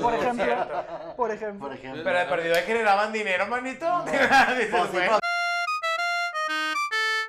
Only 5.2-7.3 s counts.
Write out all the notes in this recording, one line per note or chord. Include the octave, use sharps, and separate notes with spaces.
F5
D#6
E5
F5
D#5
D#4
D6
A4